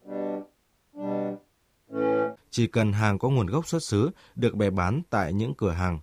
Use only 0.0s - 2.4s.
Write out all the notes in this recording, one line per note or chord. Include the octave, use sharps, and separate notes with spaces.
B2 G3 D4
B2 G3 D4
A2 E3 A3 C#4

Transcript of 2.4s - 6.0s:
chỉ cần hàng có nguồn gốc xuất xứ, được bày bán tại những cửa hàng